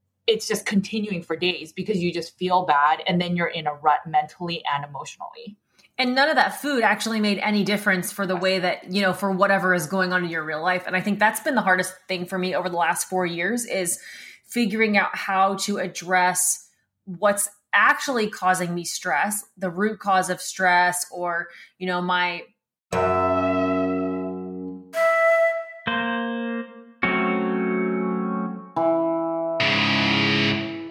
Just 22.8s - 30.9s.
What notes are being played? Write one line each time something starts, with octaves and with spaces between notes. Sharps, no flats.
F#2 E5
E5
A#3 C5
F#3 A3 C4 C#4 F#4
E3
G#2 C#3